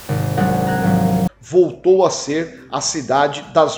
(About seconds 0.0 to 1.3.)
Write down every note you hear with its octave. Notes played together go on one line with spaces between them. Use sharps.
G#1 C3
C2 F#3 G#3 C4 D4 F#5
A#5 F#6 G#6
G#1 F3 F#3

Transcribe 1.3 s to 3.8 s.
voltou a ser a cidade das